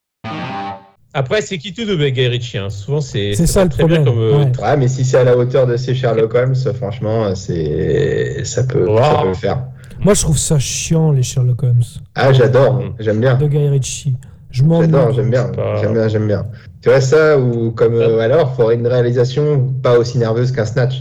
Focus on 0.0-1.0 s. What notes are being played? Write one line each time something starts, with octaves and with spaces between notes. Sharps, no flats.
A2
D#3
F2
C3
G2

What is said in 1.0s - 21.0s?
Après, c'est qui tout de Guy Ritchie hein? Souvent, c'est ça le très bien problème. comme euh, ouais. Ouais, mais si c'est à la hauteur de ces Sherlock Holmes, franchement, c'est ça peut, Wow. ça peut le faire. Moi, je trouve ça chiant, les Sherlock Holmes Ah, j'adore, j'aime bien. de Guy Ritchie. Je m'en J'adore, j'aime bien, pas- j'aime bien, j'aime bien. Tu vois ça ou comme euh, alors, faudrait une réalisation pas aussi nerveuse qu'un Snatch,